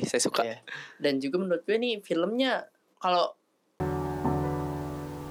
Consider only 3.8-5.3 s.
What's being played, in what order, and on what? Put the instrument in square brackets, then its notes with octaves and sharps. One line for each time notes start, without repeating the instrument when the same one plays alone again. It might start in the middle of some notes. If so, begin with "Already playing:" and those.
Already playing: [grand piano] E2 D3 F#3
E2 D3 F#3
B4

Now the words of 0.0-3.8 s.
Saya suka. Iya. dan juga menurut gue nih filmnya kalau